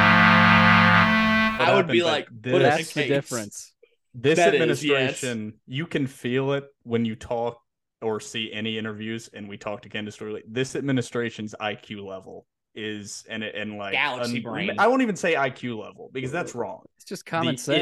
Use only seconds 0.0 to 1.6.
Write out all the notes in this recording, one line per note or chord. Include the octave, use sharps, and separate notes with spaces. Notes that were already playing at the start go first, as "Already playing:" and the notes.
Already playing: G#2 F3 A3
A3